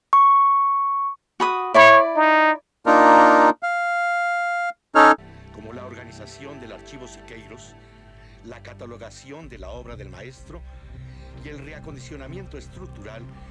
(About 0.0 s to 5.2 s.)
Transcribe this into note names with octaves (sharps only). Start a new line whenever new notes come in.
C#6
F#4 B5 D#6
E4 C#5 D5 B5
D#4
A#3 D4 D#4 F4 A#4
F5
C#4 D#4 A4 C#5 F6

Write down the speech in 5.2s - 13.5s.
como la organización del Archivo Siqueiros, la catalogación de la obra del maestro y el reacondicionamiento estructural